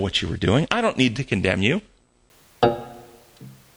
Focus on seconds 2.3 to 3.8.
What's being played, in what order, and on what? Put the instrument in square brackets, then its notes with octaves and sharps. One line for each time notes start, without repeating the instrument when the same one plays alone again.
[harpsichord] A#2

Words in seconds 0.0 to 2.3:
what you were doing. I don't need to condemn you.